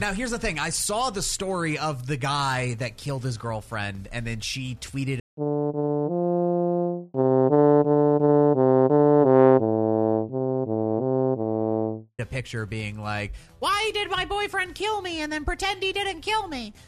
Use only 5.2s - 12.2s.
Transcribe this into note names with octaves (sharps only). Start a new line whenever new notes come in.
D3
D3
F3
C3
D3
D3
D3
C3
D3
C3
A2
C3
A2
C3
A2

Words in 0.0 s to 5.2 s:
Now, here's the thing. I saw the story of the guy that killed his girlfriend, and then she tweeted